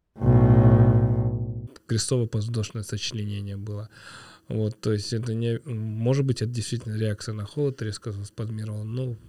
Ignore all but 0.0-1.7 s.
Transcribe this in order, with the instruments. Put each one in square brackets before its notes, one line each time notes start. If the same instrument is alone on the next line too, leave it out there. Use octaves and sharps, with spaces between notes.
[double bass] B1 A2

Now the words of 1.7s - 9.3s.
крестово-подвздошное сочленение было. Вот, то есть это не, может быть, это действительно реакция на холод резко спазмировала, ну,